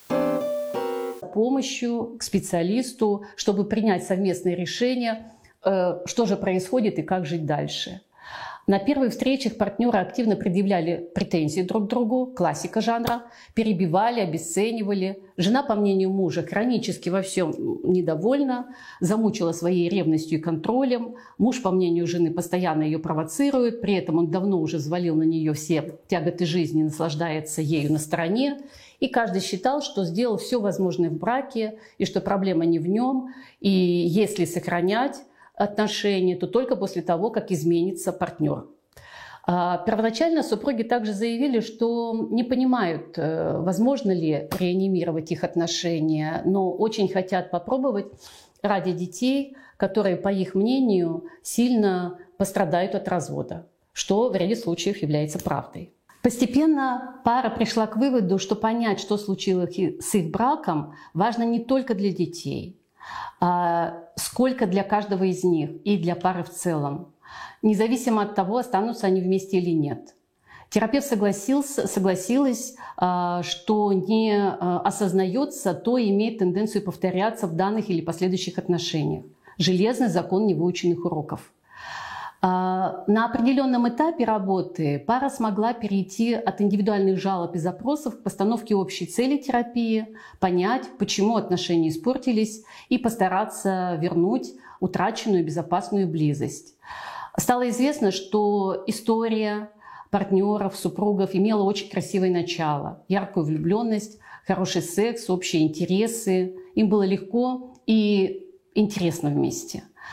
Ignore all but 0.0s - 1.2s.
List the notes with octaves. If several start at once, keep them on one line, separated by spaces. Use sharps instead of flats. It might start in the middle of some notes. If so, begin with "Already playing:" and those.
E3 B3 C4 D4 G4 C5
D5
C4 F#4 A#4 B4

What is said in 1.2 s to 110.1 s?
помощью к специалисту, чтобы принять совместное решение, э, что же происходит и как жить дальше. На первых встречах партнеры активно предъявляли претензии друг к другу, классика жанра, перебивали, обесценивали. Жена, по мнению мужа, хронически во всем недовольна, замучила своей ревностью и контролем. Муж, по мнению жены, постоянно ее провоцирует, при этом он давно уже взвалил на нее все тяготы жизни, наслаждается ею на стороне. И каждый считал, что сделал все возможное в браке, и что проблема не в нем. И если сохранять отношения, то только после того, как изменится партнер. А, первоначально супруги также заявили, что не понимают, э, возможно ли реанимировать их отношения, но очень хотят попробовать ради детей, которые, по их мнению, сильно пострадают от развода, что в ряде случаев является правдой. Постепенно пара пришла к выводу, что понять, что случилось с их браком, важно не только для детей, сколько для каждого из них и для пары в целом, независимо от того, останутся они вместе или нет. Терапевт согласился, согласилась, а, что не а, осознается, то имеет тенденцию повторяться в данных или последующих отношениях. Железный закон невыученных уроков. А, на определенном этапе работы пара смогла перейти от индивидуальных жалоб и запросов к постановке общей цели терапии, понять, почему отношения испортились и постараться вернуть утраченную безопасную близость. Стало известно, что история партнеров, супругов имела очень красивое начало, яркую влюбленность, хороший секс, общие интересы. Им было легко и интересно вместе–